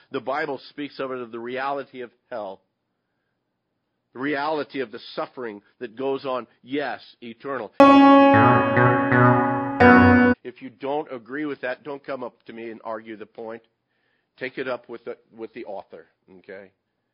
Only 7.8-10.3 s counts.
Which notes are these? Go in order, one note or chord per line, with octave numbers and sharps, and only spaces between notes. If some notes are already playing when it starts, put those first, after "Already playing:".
Already playing: C#4
A2
B2
B2
B2
F#2 B3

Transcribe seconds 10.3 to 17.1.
If you don't agree with that, don't come up to me and argue the point. Take it up with the, with the author, okay?